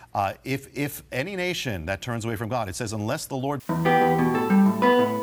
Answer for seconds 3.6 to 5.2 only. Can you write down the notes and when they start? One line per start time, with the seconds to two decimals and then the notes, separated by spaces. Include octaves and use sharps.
3.69 E2
3.85 B3 G4
4.01 E2
4.18 B2
4.34 A2 A4
4.50 G3
4.66 A2
4.82 B3 B4
4.99 A2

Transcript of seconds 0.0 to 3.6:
Uh, if, if any nation that turns away from God, it says, unless the Lord